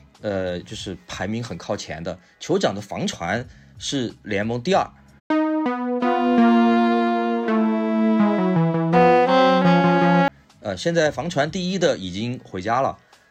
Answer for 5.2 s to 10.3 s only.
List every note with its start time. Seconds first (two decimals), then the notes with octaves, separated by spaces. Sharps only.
5.30 D#4
5.66 B3
6.02 B3 F4
6.38 A#3
7.47 A3 E4
8.20 G#3
8.38 F#3
8.56 E3
8.74 E3
8.93 F3 B3
9.28 F#3 C4
9.65 F3 C#4
9.84 F3
10.01 F3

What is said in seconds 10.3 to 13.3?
呃，现在防传第一的已经回家了，